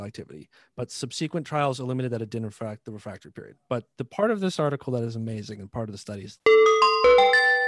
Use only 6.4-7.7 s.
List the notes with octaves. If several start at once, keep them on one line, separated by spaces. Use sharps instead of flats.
A4
D#6
C6
B4
G5
A6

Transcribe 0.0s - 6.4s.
activity, but subsequent trials eliminated that it didn't refract the refractory period. But the part of this article that is amazing and part of the study is